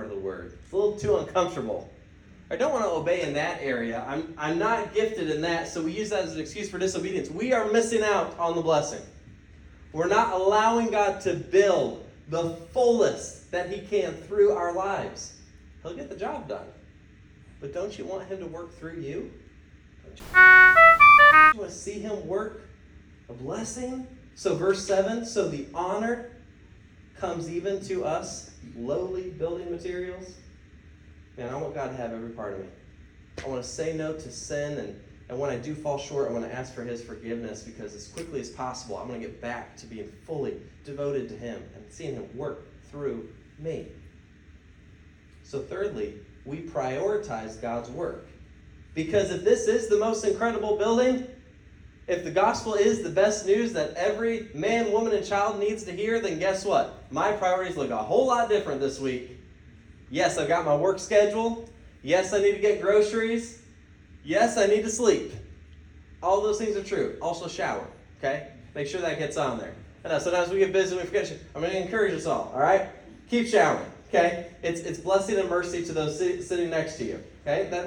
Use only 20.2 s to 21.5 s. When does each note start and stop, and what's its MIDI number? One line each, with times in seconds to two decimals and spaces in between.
20.35 20.70 66
20.76 20.91 76
21.00 21.16 86
21.19 21.29 74
21.33 21.48 63